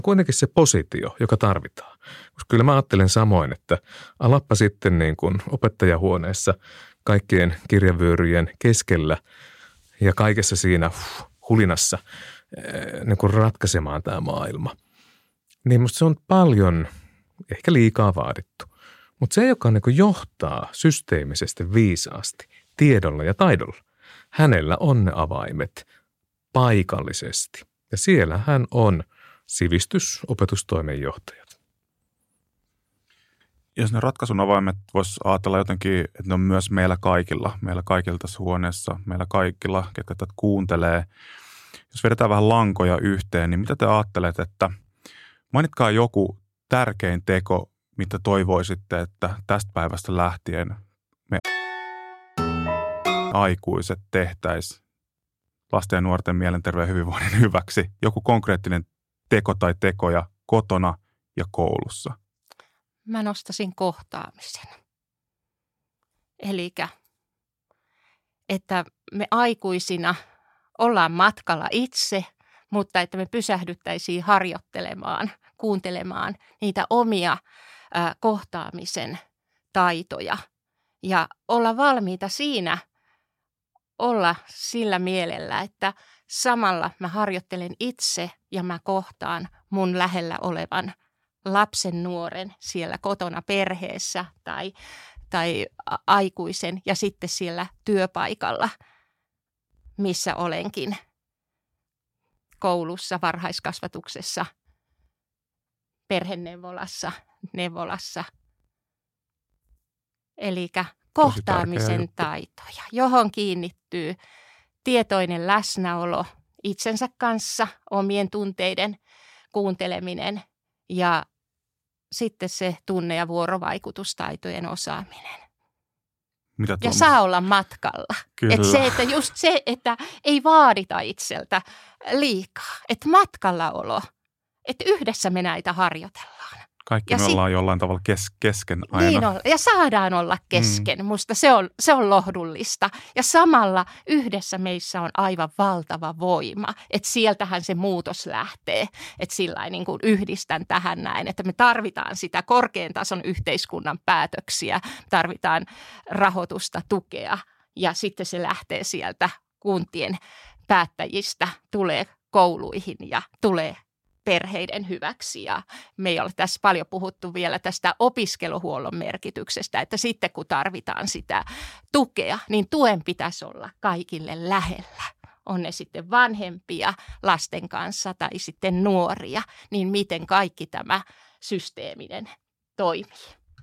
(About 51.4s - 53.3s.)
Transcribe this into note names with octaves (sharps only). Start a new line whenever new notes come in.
F#4 A5
E2 A4
D#5 B5
F#3 F5 C#6 D#6